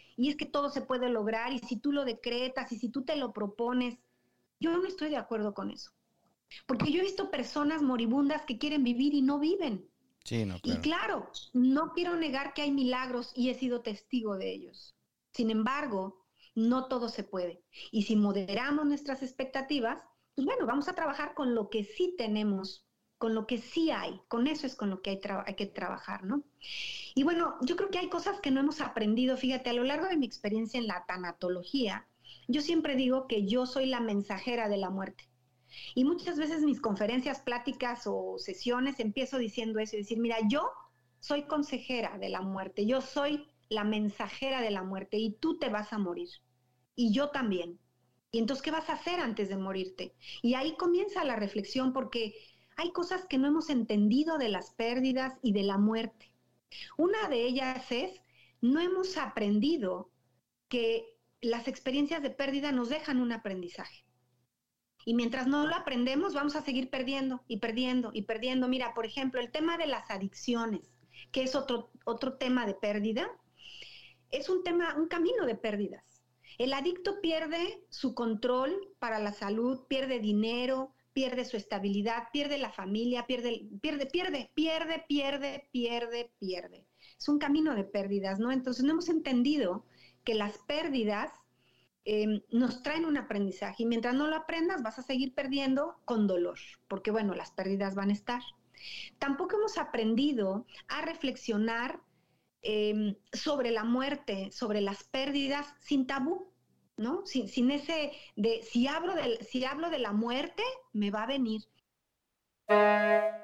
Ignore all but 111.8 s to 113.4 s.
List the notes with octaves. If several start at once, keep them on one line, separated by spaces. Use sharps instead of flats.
G#3 E5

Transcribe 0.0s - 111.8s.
y es que todo se puede lograr, y si tú lo decretas, y si tú te lo propones, yo no estoy de acuerdo con eso. Porque yo he visto personas moribundas que quieren vivir y no viven. Y claro, no quiero negar que hay milagros y he sido testigo de ellos. Sin embargo, no todo se puede. Y si moderamos nuestras expectativas, pues bueno, vamos a trabajar con lo que sí tenemos, con lo que sí hay. Con eso es con lo que hay, que trabajar, ¿no? Y bueno, yo creo que hay cosas que no hemos aprendido. Fíjate, a lo largo de mi experiencia en la tanatología, yo siempre digo que yo soy la mensajera de la muerte. Y muchas veces mis conferencias, pláticas o sesiones empiezo diciendo eso y decir, mira, yo soy consejera de la muerte, yo soy la mensajera de la muerte y tú te vas a morir. Y yo también. Y entonces, ¿qué vas a hacer antes de morirte? Y ahí comienza la reflexión porque hay cosas que no hemos entendido de las pérdidas y de la muerte. Una de ellas es, no hemos aprendido que las experiencias de pérdida nos dejan un aprendizaje. Y mientras no lo aprendemos, vamos a seguir perdiendo y perdiendo y perdiendo. Mira, por ejemplo, el tema de las adicciones, que es otro, otro tema de pérdida, es un tema, un camino de pérdidas. El adicto pierde su control para la salud, pierde dinero, pierde su estabilidad, pierde la familia, pierde, pierde, pierde, pierde, pierde, pierde, pierde. Es un camino de pérdidas, ¿no? Entonces no hemos entendido que las pérdidas Em, nos traen un aprendizaje y mientras no lo aprendas vas a seguir perdiendo con dolor, porque bueno, las pérdidas van a estar. Tampoco hemos aprendido a reflexionar em, sobre la muerte, sobre las pérdidas sin tabú, ¿no? Sin, ese de si hablo de, si hablo de la muerte, me va a venir.